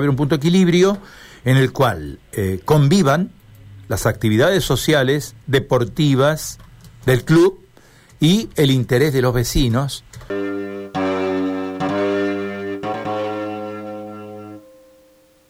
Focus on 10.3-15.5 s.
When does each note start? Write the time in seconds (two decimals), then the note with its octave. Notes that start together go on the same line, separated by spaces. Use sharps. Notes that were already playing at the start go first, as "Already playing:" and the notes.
Already playing: G2
10.95 F#2
11.80 F#2
11.89 G2
12.83 G#2
12.94 A2
13.05 G#2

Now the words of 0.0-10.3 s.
haber un punto de equilibrio en el cual eh, convivan las actividades sociales, deportivas del club y el interés de los vecinos